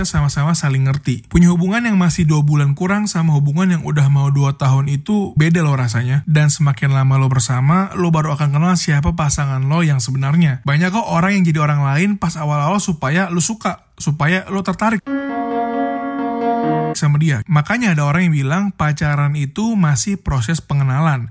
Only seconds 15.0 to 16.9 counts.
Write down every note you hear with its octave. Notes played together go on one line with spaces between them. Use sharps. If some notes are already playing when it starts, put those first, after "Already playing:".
C#4
A#3
A#3
C#4
C#4
A#3
A#3
D#3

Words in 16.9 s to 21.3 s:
sama dia. Makanya ada orang yang bilang pacaran itu masih proses pengenalan.